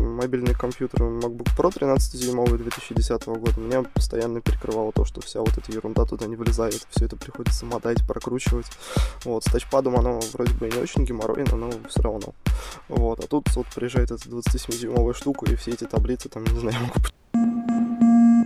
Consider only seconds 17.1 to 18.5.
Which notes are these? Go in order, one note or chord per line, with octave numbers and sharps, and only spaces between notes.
A#3
A#3
A#3